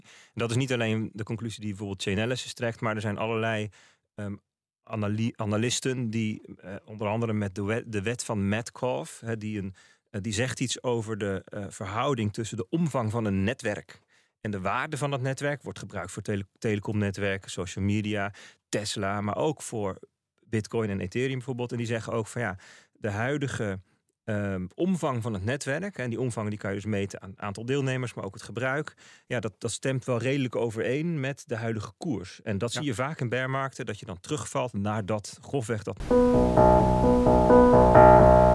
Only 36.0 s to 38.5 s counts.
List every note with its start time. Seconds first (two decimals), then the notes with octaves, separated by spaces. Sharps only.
36.11 B3
36.33 B1
36.57 B1
36.79 B1
37.03 B3
37.26 B1
37.50 B3
37.73 B1
37.95 B1
38.19 B1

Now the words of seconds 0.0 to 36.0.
En dat is niet alleen de conclusie die bijvoorbeeld Chainalysis trekt, maar er zijn allerlei ehm, anali- analisten die eh, onder andere met de wet, de wet van Metcalfe, hè, die, een, eh, die zegt iets over de eh, verhouding tussen de omvang van een netwerk en de waarde van dat netwerk. Wordt gebruikt voor tele- telecomnetwerken, social media, Tesla, maar ook voor Bitcoin en Ethereum bijvoorbeeld. En die zeggen ook van ja, de huidige ehm, omvang van het netwerk. En die omvang die kan je dus meten aan aantal deelnemers, maar ook het gebruik. Ja, dat, dat stemt wel redelijk overeen met de huidige koers. En dat zie je vaak in bearmarkten, dat je dan terugvalt naar dat grofweg dat